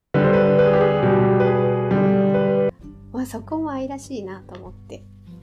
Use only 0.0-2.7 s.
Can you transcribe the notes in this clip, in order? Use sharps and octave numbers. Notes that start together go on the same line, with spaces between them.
D3 G3 B4
C5
B4
B4
G#4
G4
G#4
B2 G3 G4
B4
G#4
D3 G3
B4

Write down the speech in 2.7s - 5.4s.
まあ、そこも愛らしいなと思って